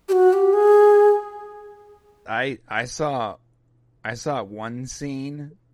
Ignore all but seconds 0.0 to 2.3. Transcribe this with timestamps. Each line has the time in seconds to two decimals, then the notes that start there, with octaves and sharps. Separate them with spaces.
0.09 G4
0.12 F#4
0.33 G4
0.53 G#4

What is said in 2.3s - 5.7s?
I, I saw I saw one scene